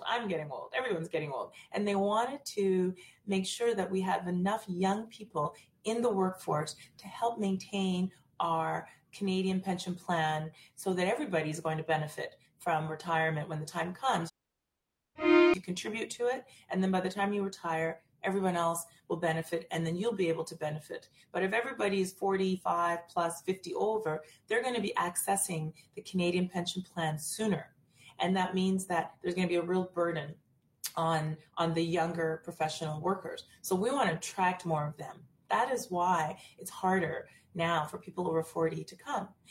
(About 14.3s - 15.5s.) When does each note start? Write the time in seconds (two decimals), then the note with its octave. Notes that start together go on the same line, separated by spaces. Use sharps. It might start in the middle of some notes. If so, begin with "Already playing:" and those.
15.22 D#4 F4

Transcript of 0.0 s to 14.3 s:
I'm getting old. Everyone's getting old. And they wanted to make sure that we have enough young people in the workforce to help maintain our Canadian pension plan so that everybody's going to benefit from retirement when the time comes.